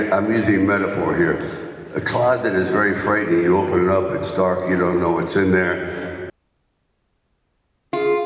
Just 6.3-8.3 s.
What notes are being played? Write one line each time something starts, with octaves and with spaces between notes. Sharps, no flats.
F4 G#4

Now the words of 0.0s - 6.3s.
am using metaphor here. A closet is very frightening. You open it up, it's dark, you don't know what's in there.